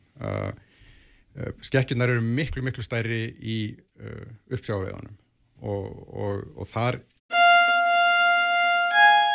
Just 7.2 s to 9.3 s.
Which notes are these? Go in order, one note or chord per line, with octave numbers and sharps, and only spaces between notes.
F5
F5
G#5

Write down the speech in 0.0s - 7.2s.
Uh, uh, Skekkjurnar eru miklu, miklu stærri í uppsjáveðanum og, og, og þar